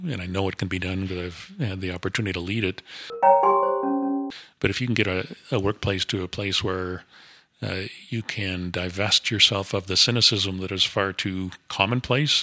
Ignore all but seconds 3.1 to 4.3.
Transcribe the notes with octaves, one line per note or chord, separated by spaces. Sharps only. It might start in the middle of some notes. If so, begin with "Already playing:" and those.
Already playing: A#4
C#5 G5 A#5
G4 G#5 C6
C5
C#4
C#4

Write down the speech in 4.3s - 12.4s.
But if you can get a, a workplace to a place where uh, you can divest yourself of the cynicism that is far too commonplace